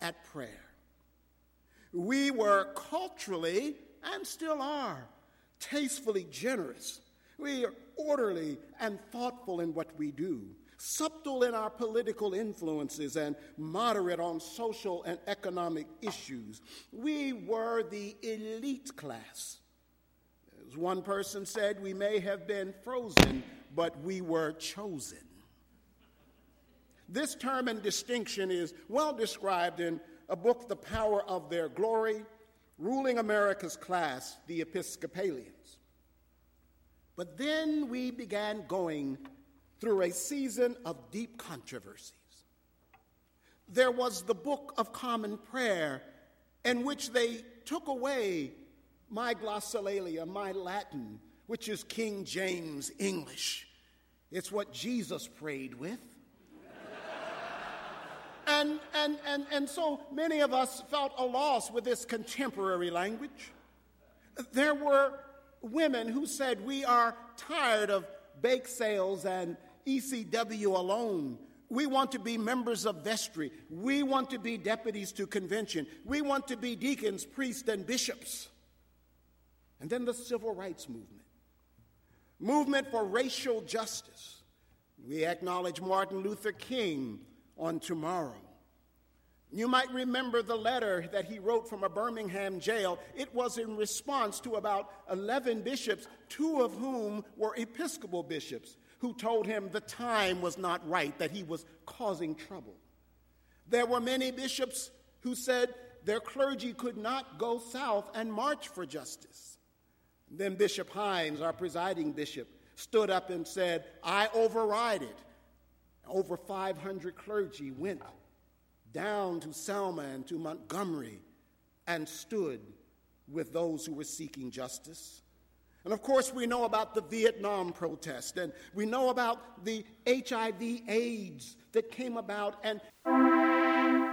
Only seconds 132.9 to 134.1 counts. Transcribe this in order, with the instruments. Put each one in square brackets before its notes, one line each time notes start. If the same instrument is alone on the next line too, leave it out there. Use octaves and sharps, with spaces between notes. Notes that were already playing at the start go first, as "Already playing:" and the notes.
[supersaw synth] C4 E4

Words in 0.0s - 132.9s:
at prayer. We were culturally, and still are, tastefully generous. We are orderly and thoughtful in what we do subtle in our political influences, and moderate on social and economic issues. We were the elite class. As one person said, we may have been frozen, but we were chosen. This term and distinction is well described in a book, The Power of Their Glory, ruling America's class, the Episcopalians. But then we began going through a season of deep controversies. There was the Book of Common Prayer, in which they took away my glossolalia, my Latin, which is King James English. It's what Jesus prayed with. and, and, and, and so many of us felt a loss with this contemporary language. There were women who said, We are tired of bake sales and ECW alone. We want to be members of vestry. We want to be deputies to convention. We want to be deacons, priests, and bishops. And then the civil rights movement movement for racial justice. We acknowledge Martin Luther King on tomorrow. You might remember the letter that he wrote from a Birmingham jail. It was in response to about 11 bishops, two of whom were Episcopal bishops who told him the time was not right, that he was causing trouble. There were many bishops who said their clergy could not go south and march for justice. Then Bishop Hines, our presiding bishop, stood up and said, I override it. Over 500 clergy went down to Selma and to Montgomery and stood with those who were seeking justice. And of course, we know about the Vietnam protest, and we know about the HIV AIDS that came about, and,